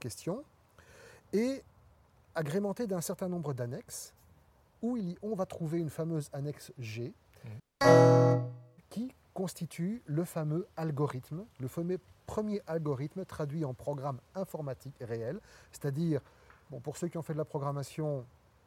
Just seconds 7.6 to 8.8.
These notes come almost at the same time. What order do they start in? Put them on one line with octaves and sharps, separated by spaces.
C#4 B2 E3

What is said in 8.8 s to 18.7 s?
qui constitue le fameux algorithme, le fameux premier algorithme traduit en programme informatique réel, c'est-à-dire, bon, pour ceux qui ont fait de la programmation